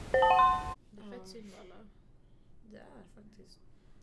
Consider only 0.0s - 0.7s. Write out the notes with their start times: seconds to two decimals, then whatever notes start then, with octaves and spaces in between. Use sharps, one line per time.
0.14 C5
0.22 A5
0.30 F#5
0.39 C6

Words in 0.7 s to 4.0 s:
Det är fett synd alla. Det är faktiskt.